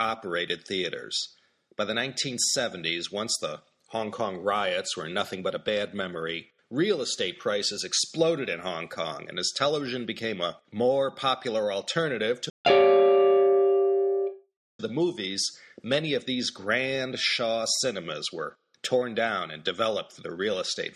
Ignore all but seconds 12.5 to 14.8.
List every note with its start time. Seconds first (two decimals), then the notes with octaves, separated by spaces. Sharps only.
12.66 G4 C#5 D5 F5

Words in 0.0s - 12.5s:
operated theaters. By the 1970s, once the Hong Kong riots were nothing but a bad memory, real estate prices exploded in Hong Kong, and as television became a more popular alternative to